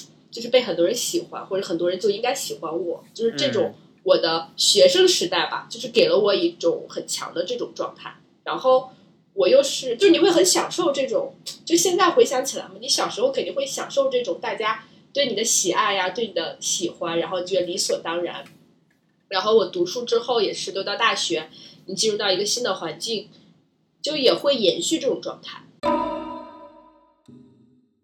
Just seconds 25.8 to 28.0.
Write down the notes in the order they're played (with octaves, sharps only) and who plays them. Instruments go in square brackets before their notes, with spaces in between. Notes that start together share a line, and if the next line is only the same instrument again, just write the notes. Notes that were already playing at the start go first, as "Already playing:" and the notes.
[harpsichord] D#4 E4 D5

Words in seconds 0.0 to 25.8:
就是被很多人喜欢，或者很多人就应该喜欢我，就是这种我的学生时代吧，就是给了我一种很强的这种状态，然后。我又是，就是你会很享受这种，就现在回想起来嘛，你小时候肯定会享受这种大家对你的喜爱呀、对你的喜欢，然后觉得理所当然。然后我读书之后也是，都到大学，你进入到一个新的环境，就也会延续这种状态